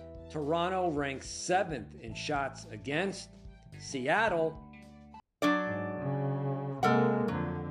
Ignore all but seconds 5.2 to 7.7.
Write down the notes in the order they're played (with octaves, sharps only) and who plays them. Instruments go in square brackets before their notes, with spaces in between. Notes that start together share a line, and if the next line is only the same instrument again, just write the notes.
[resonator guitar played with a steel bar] F#3 D4 D5
[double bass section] G#2
C#3
[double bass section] C3 G#3 A#3 [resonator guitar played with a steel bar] A4 A#4 F#5
[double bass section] F2 D3 [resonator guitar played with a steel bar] F#3